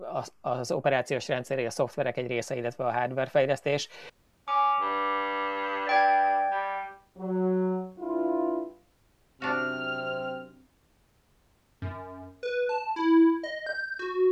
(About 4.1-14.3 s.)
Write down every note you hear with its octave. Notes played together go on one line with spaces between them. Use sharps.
C#4 D6
G2
D5 G5 G#6
G3
F#3
G2 E4 F4
F#2 C3 C4 D4 F#4 F6
F#2
B4
A5
E4
D#5
G6
F#4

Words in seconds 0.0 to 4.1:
az, az operációs rendszer, a szoftverek egy része, illetve a hardware fejlesztés